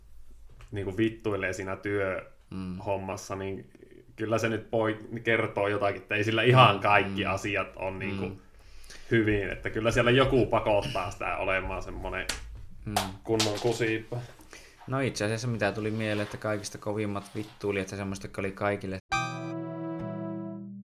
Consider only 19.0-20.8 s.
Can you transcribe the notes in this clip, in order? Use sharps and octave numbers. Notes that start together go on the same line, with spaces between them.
B2 D#3 E3 F#3 E4 G5 D6 D#6
A#2 G3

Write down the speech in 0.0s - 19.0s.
niin kuin vittuilee siinä työhommassa, mm. niin kyllä se nyt poi, kertoo jotakin, että ei sillä ihan kaikki mm. asiat on niin kuin mm. Hyvin, että kyllä siellä joku pakottaa sitä olemaan semmoinen mm. kunnon kusiipä. No itse asiassa mitä tuli mieleen, että kaikista kovimmat vittuulijat ja semmoista, jotka oli kaikille